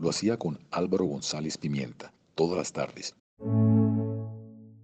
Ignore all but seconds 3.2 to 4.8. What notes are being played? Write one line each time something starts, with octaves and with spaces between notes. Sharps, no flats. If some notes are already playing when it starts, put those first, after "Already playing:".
A2 A3 C#4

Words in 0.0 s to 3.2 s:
Lo hacía con Álvaro González Pimienta, todas las tardes.